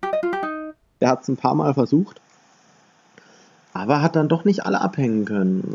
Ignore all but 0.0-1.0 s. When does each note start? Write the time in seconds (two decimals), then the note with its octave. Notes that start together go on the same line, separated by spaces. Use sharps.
0.03 G4
0.13 D#5
0.23 F4
0.33 G4
0.43 D#4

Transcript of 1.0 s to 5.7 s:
Er hat es ein paar Mal versucht, aber hat dann doch nicht alle abhängen können.